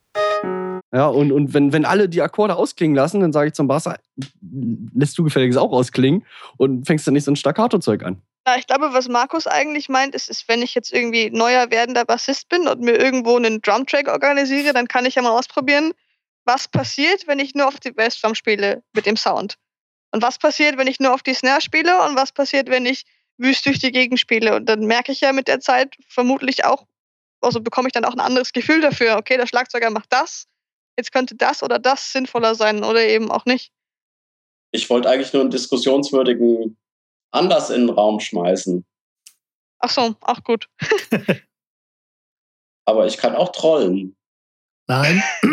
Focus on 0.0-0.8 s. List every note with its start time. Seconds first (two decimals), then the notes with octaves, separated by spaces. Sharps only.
0.15 G#4 D#5
0.43 F#3